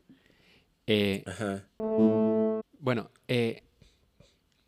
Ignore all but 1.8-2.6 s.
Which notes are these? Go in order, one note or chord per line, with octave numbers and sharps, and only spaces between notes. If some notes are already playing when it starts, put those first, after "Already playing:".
Already playing: A3
A2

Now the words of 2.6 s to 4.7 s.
Bueno, eh,